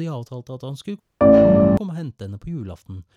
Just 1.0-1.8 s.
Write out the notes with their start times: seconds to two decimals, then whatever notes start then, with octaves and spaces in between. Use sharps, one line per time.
1.21 A1 D5
1.45 G2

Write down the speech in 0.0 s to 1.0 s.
de avtalte at han skulle